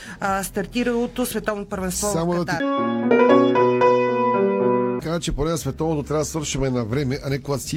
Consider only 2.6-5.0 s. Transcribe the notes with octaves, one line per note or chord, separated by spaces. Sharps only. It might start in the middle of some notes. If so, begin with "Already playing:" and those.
Already playing: C#4 C#5
A#2
B3
A#4
B4
B2 C#4 C#5
B2 B4
B2 B4
A#3
G3
B2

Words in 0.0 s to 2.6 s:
а, стартиралото световно първенство Само в да Катар.